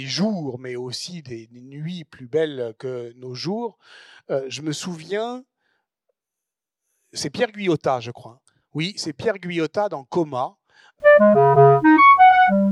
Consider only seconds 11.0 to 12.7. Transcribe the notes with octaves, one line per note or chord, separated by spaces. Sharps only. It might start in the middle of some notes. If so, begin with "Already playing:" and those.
D5
G#3
C#3
C#3
D#4
C#6
F#5
F#5
G3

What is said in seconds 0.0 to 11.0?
jours, mais aussi des, nuits plus belles que nos jours, je me souviens c'est Pierre Guyotat, je crois. Oui, c'est Pierre Guyotat dans Coma,